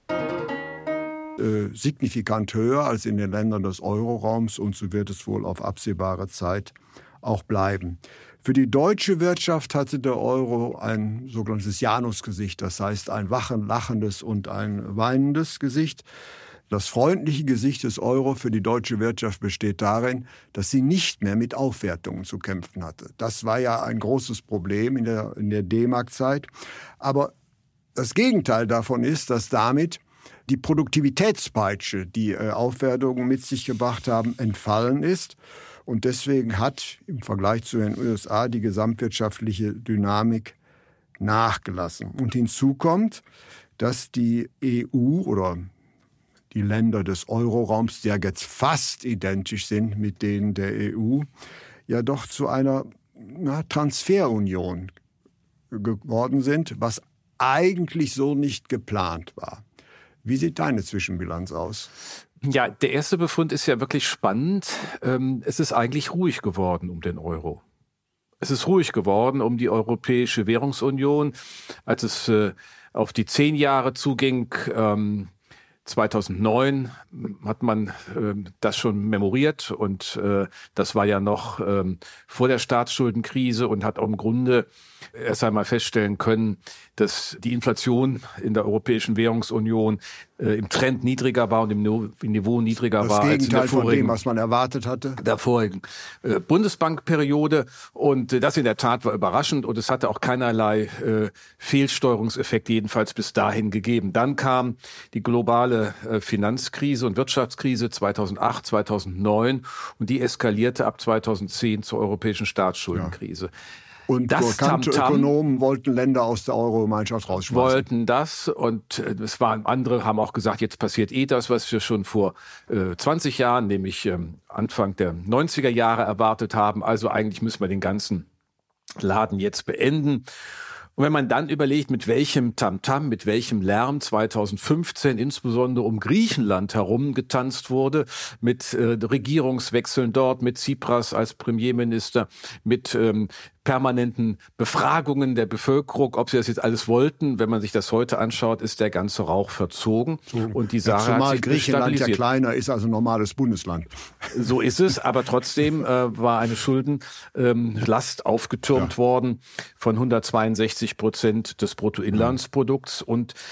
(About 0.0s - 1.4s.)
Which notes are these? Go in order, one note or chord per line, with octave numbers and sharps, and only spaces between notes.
F2 F3 D#4
D#2 D#3
F2 F3
D#2 D#3
D#2 D#3 C#4
D#4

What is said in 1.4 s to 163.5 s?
äh, signifikant höher als in den Ländern des Euroraums und so wird es wohl auf absehbare Zeit auch bleiben. Für die deutsche Wirtschaft hatte der Euro ein sogenanntes Janusgesicht, das heißt ein wachen, lachendes und ein weinendes Gesicht. Das freundliche Gesicht des Euro für die deutsche Wirtschaft besteht darin, dass sie nicht mehr mit Aufwertungen zu kämpfen hatte. Das war ja ein großes Problem in der, in der D-Mark-Zeit. Aber das Gegenteil davon ist, dass damit die Produktivitätspeitsche, die äh, Aufwertungen mit sich gebracht haben, entfallen ist. Und deswegen hat im Vergleich zu den USA die gesamtwirtschaftliche Dynamik nachgelassen. Und hinzu kommt, dass die EU oder die Länder des Euroraums, die ja jetzt fast identisch sind mit denen der EU, ja doch zu einer na, Transferunion geworden sind, was eigentlich so nicht geplant war. Wie sieht deine Zwischenbilanz aus? Ja, der erste Befund ist ja wirklich spannend. Ähm, es ist eigentlich ruhig geworden um den Euro. Es ist ruhig geworden um die Europäische Währungsunion. Als es äh, auf die zehn Jahre zuging, 2009 ähm, hat man äh, das schon memoriert und äh, das war ja noch ähm, vor der Staatsschuldenkrise und hat auch im Grunde erst einmal feststellen können, dass die Inflation in der Europäischen Währungsunion äh, im Trend niedriger war und im Niveau niedriger das war als in der vorigen, von dem, was man erwartet hatte. Der vorigen äh, Bundesbankperiode und äh, das in der Tat war überraschend und es hatte auch keinerlei äh, Fehlsteuerungseffekt jedenfalls bis dahin gegeben. Dann kam die globale äh, Finanzkrise und Wirtschaftskrise 2008, 2009 und die eskalierte ab 2010 zur europäischen Staatsschuldenkrise. Ja. Und das bekannte Ökonomen wollten Länder aus der Euro-Gemeinschaft rausschmeißen. Wollten das und äh, es waren andere haben auch gesagt, jetzt passiert eh das, was wir schon vor äh, 20 Jahren, nämlich ähm, Anfang der 90er Jahre erwartet haben. Also eigentlich müssen wir den ganzen Laden jetzt beenden. Und wenn man dann überlegt, mit welchem Tamtam, -Tam, mit welchem Lärm 2015 insbesondere um Griechenland herum getanzt wurde, mit äh, Regierungswechseln dort, mit Tsipras als Premierminister, mit ähm, permanenten Befragungen der Bevölkerung, ob sie das jetzt alles wollten. Wenn man sich das heute anschaut, ist der ganze Rauch verzogen. Und die Sache ja, hat sich Griechenland ja kleiner ist als ein normales Bundesland. So ist es, aber trotzdem äh, war eine Schuldenlast ähm, aufgetürmt ja. worden von 162 Prozent des Bruttoinlandsprodukts. Mhm. Und